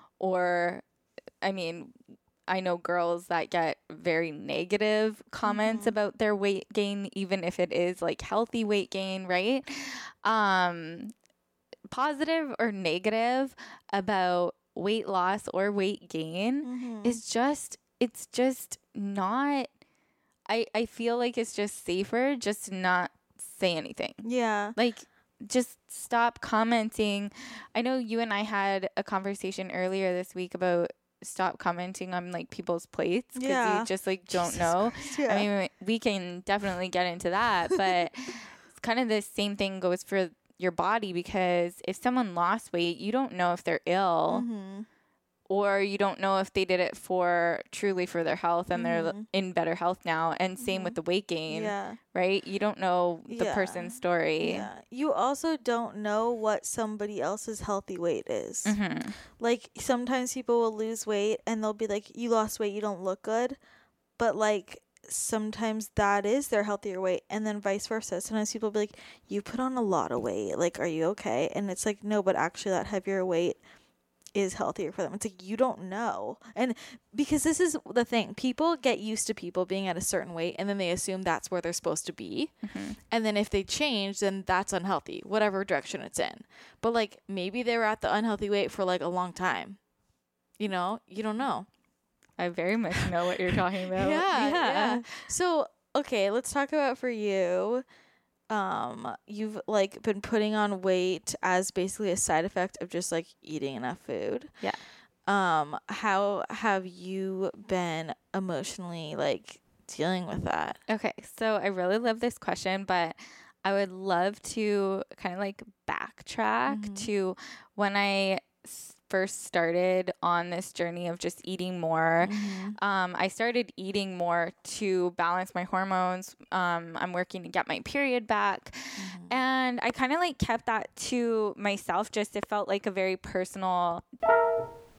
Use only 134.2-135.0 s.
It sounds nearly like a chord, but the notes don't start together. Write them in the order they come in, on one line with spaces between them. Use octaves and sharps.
E5 A5 A#4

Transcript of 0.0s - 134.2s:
or, I mean, I know girls that get very negative comments about their weight gain, even if it is like healthy weight gain, right? Um, positive or negative about weight loss or weight gain is just it's just not I I feel like it's just safer just not say anything. Yeah. Like just stop commenting. I know you and I had a conversation earlier this week about stop commenting on like people's plates because Yeah. you just like don't know. yeah. I mean, we can definitely get into that, but it's kind of the same thing goes for your body because if someone lost weight, you don't know if they're ill Mm-hmm. Or you don't know if they did it for truly for their health and they're in better health now. And same with the weight gain, Mm-hmm. Yeah. right? You don't know the Yeah. person's story. Yeah. You also don't know what somebody else's healthy weight is. Mm-hmm. Like sometimes people will lose weight and they'll be like, You lost weight, you don't look good. But like sometimes that is their healthier weight and then vice versa. Sometimes people will be like, You put on a lot of weight, like, are you okay? And it's like, no, but actually that heavier weight is healthier for them. It's like you don't know. And because this is the thing, people get used to people being at a certain weight and then they assume that's where they're supposed to be. Mm-hmm. And then if they change, then that's unhealthy, whatever direction it's in. But like maybe they were at the unhealthy weight for like a long time. You know, you don't know. I very much know what you're talking about. yeah, yeah. So, okay, let's talk about for you. Um, you've like been putting on weight as basically a side effect of just like eating enough food. Yeah. Um, how have you been emotionally like dealing with that? Okay, so I really love this question, but I would love to kind of like backtrack to when I first started on this journey of just eating more. Mm-hmm. Um, I started eating more to balance my hormones. Um, I'm working to get my period back. Mm-hmm. And I kind of like kept that to myself, just it felt like a very personal